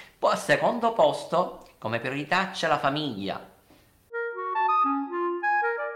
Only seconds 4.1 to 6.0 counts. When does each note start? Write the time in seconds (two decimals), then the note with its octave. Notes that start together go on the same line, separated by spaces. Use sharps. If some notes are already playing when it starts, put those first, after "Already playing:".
4.12 A#4
4.35 F#4
4.55 A5
4.69 D#6
4.85 C#4
5.08 F4
5.43 G#5
5.63 A#4
5.78 D5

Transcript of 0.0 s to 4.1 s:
Poi al secondo posto, come priorità, c'è la famiglia.